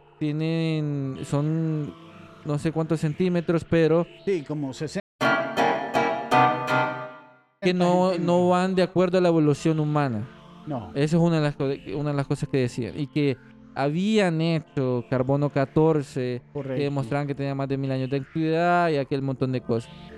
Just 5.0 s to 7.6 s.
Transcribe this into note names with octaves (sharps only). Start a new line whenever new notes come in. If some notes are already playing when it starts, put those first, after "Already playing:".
D3 G3 A#3 C#4 E4
D3 G3 A#3 C#4 E4
D3 G3 A#3 C#4 E4
C3 D#3 G3 B3 D4
C3 D#3 G3 B3 D4